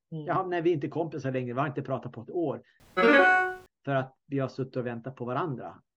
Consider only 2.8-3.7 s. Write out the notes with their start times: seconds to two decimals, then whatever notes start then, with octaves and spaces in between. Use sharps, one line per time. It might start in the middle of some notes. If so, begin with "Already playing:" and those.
2.97 F#3
3.02 A#3
3.08 D4
3.13 C#4
3.18 F#4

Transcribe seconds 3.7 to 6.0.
för att vi har suttit och väntat på varandra.